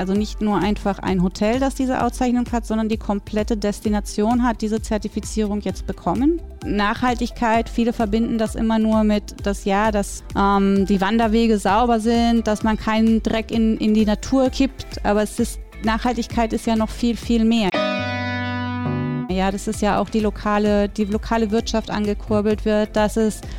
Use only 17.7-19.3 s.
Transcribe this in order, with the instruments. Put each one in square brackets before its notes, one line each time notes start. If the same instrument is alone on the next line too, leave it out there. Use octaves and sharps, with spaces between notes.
[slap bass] G3 D4 [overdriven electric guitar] B3 [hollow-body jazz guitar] D5 D#5
[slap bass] G2 C4
[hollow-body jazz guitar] D2